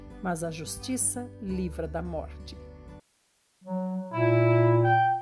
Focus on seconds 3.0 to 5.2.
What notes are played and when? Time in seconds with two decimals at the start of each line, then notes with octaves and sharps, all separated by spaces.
3.64 F#3
4.13 A#2 E4
4.83 G5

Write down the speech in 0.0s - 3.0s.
mas a justiça livra da morte.